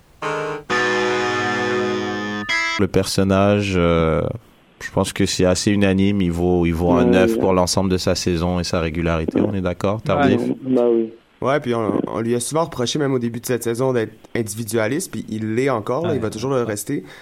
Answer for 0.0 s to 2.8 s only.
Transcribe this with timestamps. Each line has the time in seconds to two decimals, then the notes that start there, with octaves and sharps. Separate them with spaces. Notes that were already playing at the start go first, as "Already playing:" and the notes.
0.22 G#2 D3 D#3
0.70 G#2 B2 D#6 A6
2.49 E4 G#6 B6 C7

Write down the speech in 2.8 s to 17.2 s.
le personnage. euh, Je pense que c'est assez unanime. Il vaut, il vaut un Ouais, 9 ouais. pour l'ensemble de sa saison et sa régularité. On est d'accord, Tardif? Bah oui. Ouais, puis on, on lui a souvent reproché, même au début de cette saison, d'être individualiste, puis il l'est encore, là, il va toujours le rester.